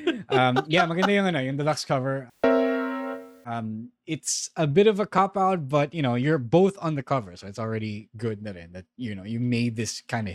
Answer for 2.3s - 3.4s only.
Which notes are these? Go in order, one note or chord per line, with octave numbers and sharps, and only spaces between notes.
C4 A#4 C#5 E5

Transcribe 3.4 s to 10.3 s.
Um, it's a bit of a cop out, but you know, you're both on the cover, so it's already good na rin that you know you made this kind of